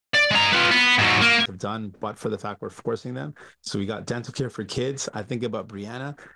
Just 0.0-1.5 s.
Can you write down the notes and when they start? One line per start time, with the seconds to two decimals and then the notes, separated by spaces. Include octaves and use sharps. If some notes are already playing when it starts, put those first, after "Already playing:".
0.15 D5
0.31 G#3 A#5
0.53 F4 B4
0.71 B3
0.99 G#2 F#3
1.22 A#3